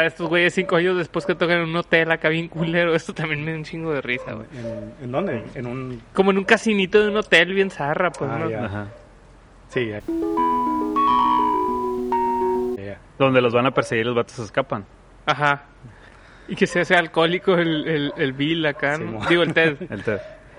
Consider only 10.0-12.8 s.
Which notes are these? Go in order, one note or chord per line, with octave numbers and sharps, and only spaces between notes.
E4
G#4
B3 B5
B3
D#4
G#4
B3 C#6
B3 B5
A#5
D#4
B5
G#4
F#4
B3
F#4
B3
F#4 A#5
B3
F#4
B3